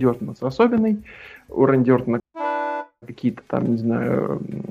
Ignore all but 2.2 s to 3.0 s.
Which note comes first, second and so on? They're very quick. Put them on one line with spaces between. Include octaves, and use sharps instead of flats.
E4 D4 B4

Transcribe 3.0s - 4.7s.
какие-то там, не знаю,